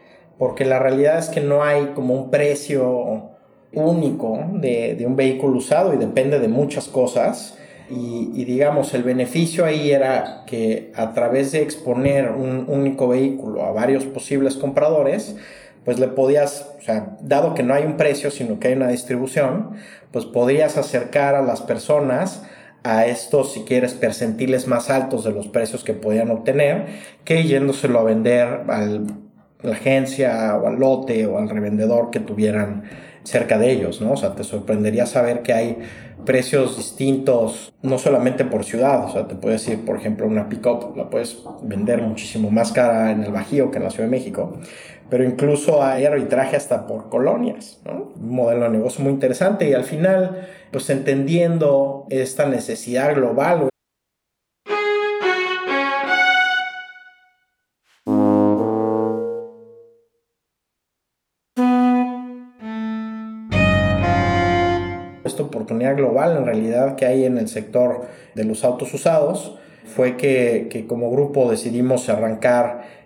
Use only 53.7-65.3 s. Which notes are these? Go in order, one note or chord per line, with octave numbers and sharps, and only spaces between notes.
G#4
F#4
C#4
F#5
G#2 C4
A2 A#4
B3
A3
F#1 G#2 C#3 F#3 D#5
F3 F4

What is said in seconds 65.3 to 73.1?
esta oportunidad global en realidad que hay en el sector de los autos usados, fue que, como grupo decidimos arrancar